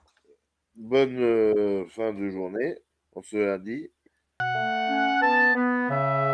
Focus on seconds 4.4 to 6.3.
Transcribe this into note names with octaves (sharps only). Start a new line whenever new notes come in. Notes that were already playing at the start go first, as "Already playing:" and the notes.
Already playing: B2 F#5
A3
C#4
B3 A5
B3
C#3 E5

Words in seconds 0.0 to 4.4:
bonne fin de journée. On se lundi.